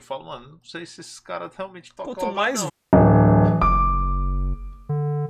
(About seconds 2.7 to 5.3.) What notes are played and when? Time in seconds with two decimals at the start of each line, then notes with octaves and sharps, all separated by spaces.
2.93 D1 E3
3.62 F#1 D6
4.89 D3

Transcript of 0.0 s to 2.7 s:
Eu falo, mano, não sei se esses caras realmente tocam. Quanto mais não.